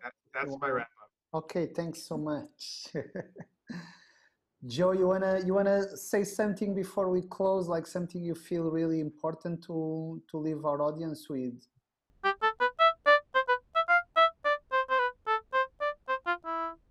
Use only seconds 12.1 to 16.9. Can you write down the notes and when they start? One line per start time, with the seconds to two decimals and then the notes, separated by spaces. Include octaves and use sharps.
12.24 G4
12.42 A4
12.61 B4
12.80 E5
13.07 D5
13.35 C5
13.48 B4
13.75 E5
13.89 F5
14.17 E5
14.45 D5
14.72 C5
14.90 C5
14.99 B4
15.27 A4
15.54 C5
15.81 D5
16.08 C5
16.27 F4
16.46 E4